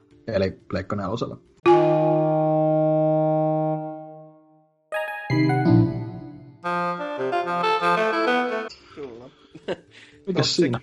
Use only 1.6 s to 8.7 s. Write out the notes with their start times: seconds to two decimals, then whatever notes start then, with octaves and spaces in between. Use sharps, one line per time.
1.66 D#3 F4 G#5
4.92 D#5 G#5 A#5
5.08 G#5
5.30 C3 D#3 B5 C7
5.49 F#5
5.65 A#1 F3 D4 E4
6.65 F3
6.99 D4
7.18 C3
7.32 F4
7.46 F3
7.63 A4
7.82 F3
7.97 A3
8.13 E4
8.27 B3
8.51 A3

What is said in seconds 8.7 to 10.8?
Kyllä. Mikäs siinä?